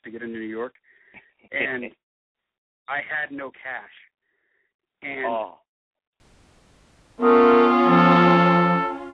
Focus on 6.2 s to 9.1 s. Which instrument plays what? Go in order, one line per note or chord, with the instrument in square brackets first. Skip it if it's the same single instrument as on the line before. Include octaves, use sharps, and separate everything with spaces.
[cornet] A3 [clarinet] B3 [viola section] C#4 F4 [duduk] A#4
[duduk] F3 [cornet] A4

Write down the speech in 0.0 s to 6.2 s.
to get into New York, and I had no cash, and oh,